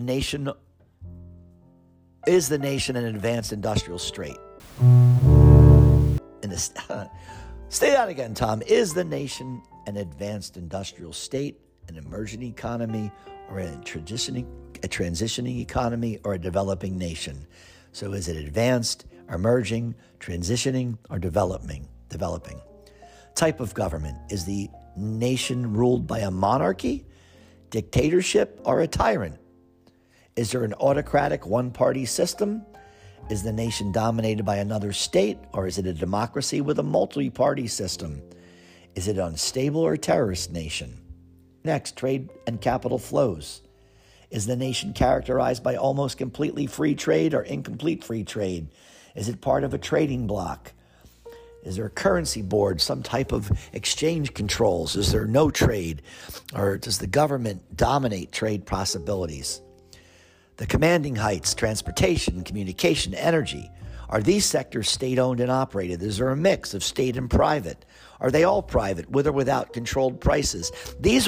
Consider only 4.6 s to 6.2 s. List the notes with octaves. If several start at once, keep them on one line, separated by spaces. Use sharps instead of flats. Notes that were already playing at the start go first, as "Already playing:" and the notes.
B2
D2 A#2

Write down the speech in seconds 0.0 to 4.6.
nation is the nation an advanced industrial state?